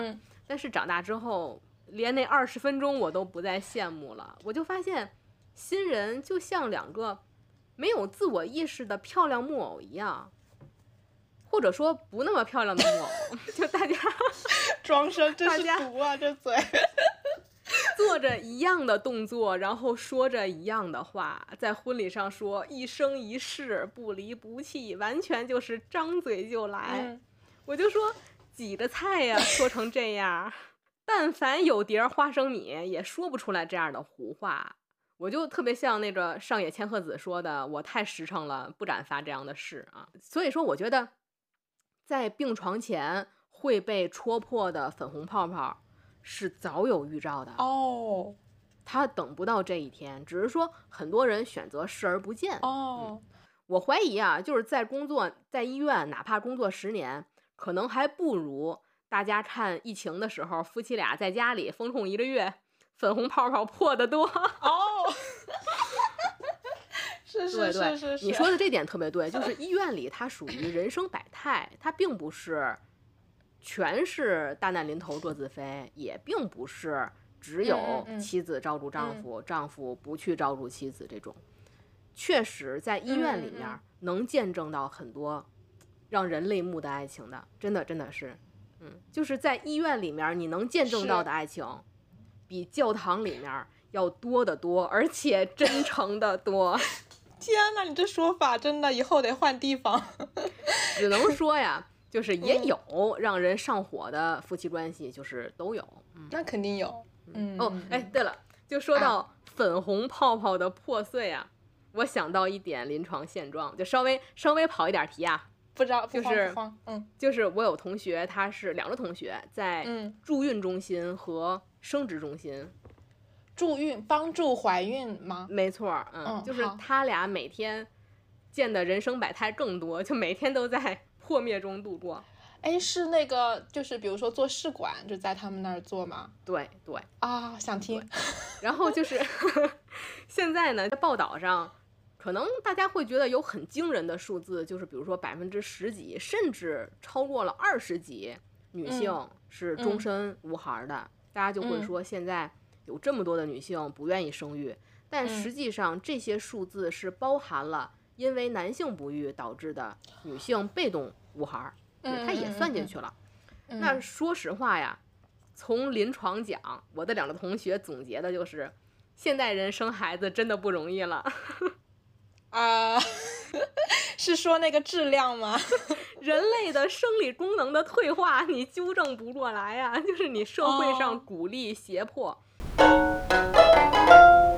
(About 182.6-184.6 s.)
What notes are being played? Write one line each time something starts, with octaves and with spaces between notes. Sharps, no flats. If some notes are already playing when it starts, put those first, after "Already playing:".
D#4 A4 C#5 F#5
F#3
G#4 D5 E5
F#3 D4
D#4 G#4 B5
F3 F#3 F5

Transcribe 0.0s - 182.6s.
嗯但是长大之后，连那二十分钟我都不再羡慕了。我就发现，新人就像两个没有自我意识的漂亮木偶一样，或者说不那么漂亮的木偶，就大家装声真是毒啊，这嘴。做着一样的动作，然后说着一样的话，在婚礼上说一生一世不离不弃，完全就是张嘴就来。嗯我就说几个菜呀，说成这样，但凡有碟儿花生米，也说不出来这样的胡话。我就特别像那个上野千鹤子说的，我太实诚了，不敢发这样的誓啊。所以说，我觉得在病床前会被戳破的粉红泡泡是早有预兆的。哦他等不到这一天，只是说很多人选择视而不见。哦，我怀疑啊，就是在工作在医院，哪怕工作十年，可能还不如大家看疫情的时候，夫妻俩在家里封控一个月，粉红泡泡破的多。哦，是是是是是，你说的这点特别对，就是医院里它属于人生百态，它并不是全是大难临头各自飞，也并不是只有妻子照顾丈夫，丈夫不去照顾妻子这种。确实，在医院里面能见证到很多让人泪目的爱情的，真的真的是，嗯，就是在医院里面你能见证到的爱情，比教堂里面要多得多，而且真诚的多。天呐，你这说法真的以后得换地方。只能说呀，就是也有让人上火的夫妻关系，就是都有。嗯。那肯定有，嗯。哦，哎，对了，就说啊。到粉红泡泡的破碎啊，我想到一点临床现状，就稍微稍微跑一点题啊，不知道就是，嗯就是我有同学，他是两个同学在嗯，助孕中心和生殖中心，助孕帮助怀孕吗？没错，嗯，嗯就是他俩每天见的人生百态更多，就每天都在 破灭中度过。哎，是那个，就是比如说做试管，就在他们那儿做吗？对对，啊，想听。然后就是现在呢，在报道上，可能大家会觉得有很惊人的数字，就是比如说百分之十几，甚至超过了二十几女性是终身无孩的。大家就会说，现在有这么多的女性不愿意生育，但实际上这些数字是包含了因为男性不育导致的女性被动无孩，嗯它也算进去了。那说实话呀，从临床讲，我的两个同学总结的就是，现代人生孩子真的不容易了。啊，是说那个质量吗？人类的生理功能的退化，你纠正不过来啊、 就是你社会上哦鼓励胁迫，